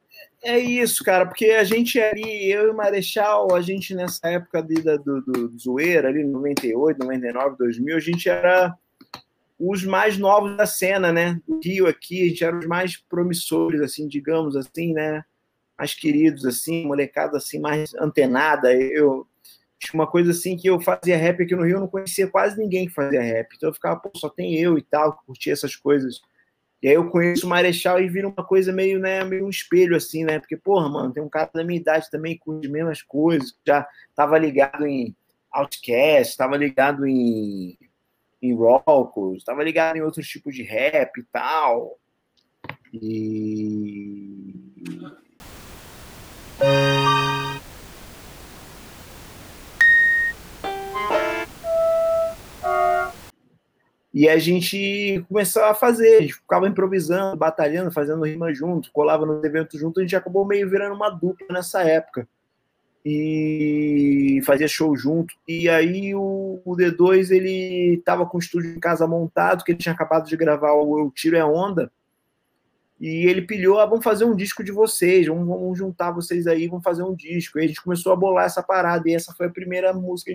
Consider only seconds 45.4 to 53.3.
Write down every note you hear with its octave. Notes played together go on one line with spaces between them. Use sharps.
C#3 C#5 A#5 D#6 G6
D6
A#6
G4
G#3 C6
E4 F4 A4 D#5 A5 A#5
E5
F#4 D#5 F5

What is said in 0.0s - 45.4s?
É isso, cara, porque a gente ali, eu e o Marechal, a gente nessa época de, do, do, do Zoeira, ali, 98, 99, 2000, a gente era os mais novos da cena, né? Do Rio aqui, a gente era os mais promissores, assim, digamos assim, né? mais queridos, assim, molecada assim, mais antenada. Eu uma coisa assim que eu fazia rap aqui no Rio, eu não conhecia quase ninguém que fazia rap. Então eu ficava, pô, só tem eu e tal, que curtia essas coisas. E aí eu conheço o Marechal e vira uma coisa meio, né, meio um espelho, assim, né? Porque, porra, mano, tem um cara da minha idade também com as mesmas coisas, já tava ligado em Outcast, tava ligado em, em Rockos, tava ligado em outros tipos de rap e tal. E